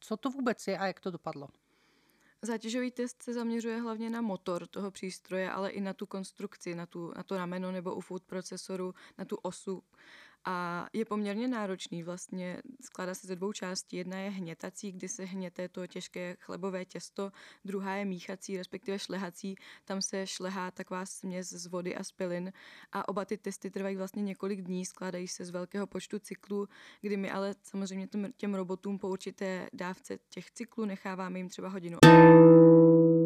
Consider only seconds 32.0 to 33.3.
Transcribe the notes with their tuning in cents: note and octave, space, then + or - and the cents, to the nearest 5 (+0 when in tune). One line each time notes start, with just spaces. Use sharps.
E3 +0 D#4 +0 A5 +0